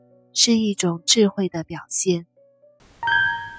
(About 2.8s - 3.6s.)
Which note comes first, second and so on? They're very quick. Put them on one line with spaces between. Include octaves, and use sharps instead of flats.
A#5 G6 G#6